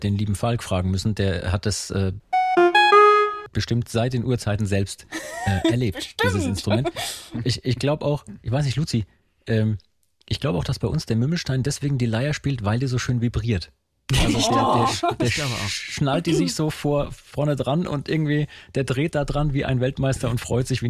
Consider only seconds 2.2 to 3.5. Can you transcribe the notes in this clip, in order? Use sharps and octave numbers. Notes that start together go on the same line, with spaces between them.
F#5
F4
G#5
G#4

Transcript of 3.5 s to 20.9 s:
bestimmt seit den Urzeiten selbst äh, erlebt, dieses Instrument. Ich, ich glaube auch, ich weiß nicht, Luzi, ähm, ich glaube auch, dass bei uns der Mümmelstein deswegen die Leier spielt, weil die so schön vibriert. Also der, der, der schnallt die sich so vor, vorne dran und irgendwie, der dreht da dran wie ein Weltmeister und freut sich wie